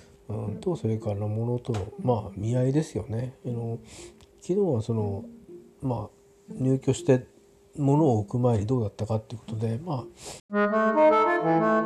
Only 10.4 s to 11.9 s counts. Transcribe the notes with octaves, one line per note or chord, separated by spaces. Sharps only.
G#3
A3
D#4
A4
F4
E3
A3